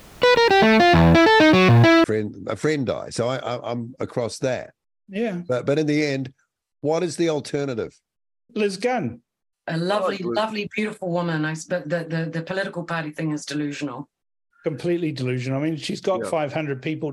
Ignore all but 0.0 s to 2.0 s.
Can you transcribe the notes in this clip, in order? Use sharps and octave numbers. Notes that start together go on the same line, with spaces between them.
B4
A#4
G4
A3
F4
E2
E4
A4
D#4
F#3
A#2
E4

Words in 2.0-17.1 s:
friend a friend die, so I, I, I'm across that. yeah But but in the end, what is the alternative? liz gunn A lovely, oh, it was- lovely, beautiful woman. I but the, the, the political party thing is delusional. completely delusional i mean she's got Yeah. 500 people